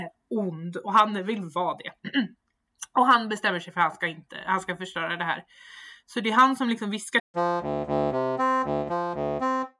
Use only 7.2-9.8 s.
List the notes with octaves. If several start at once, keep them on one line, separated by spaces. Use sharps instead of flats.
F3
D2
D2
C3
C4
D2
F3
D2
C4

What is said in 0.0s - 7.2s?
är ond och han vill vara det. och han bestämmer sig för att han ska inte, han ska förstöra det här Så det är han som liksom viskar